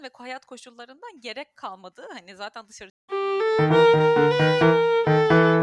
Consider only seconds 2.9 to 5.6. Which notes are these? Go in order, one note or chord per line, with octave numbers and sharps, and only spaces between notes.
G4
A4
D#3
E3 A#4
D#3
A#4
D3
B4
D#3
E3 A#4
D#3 A4
E3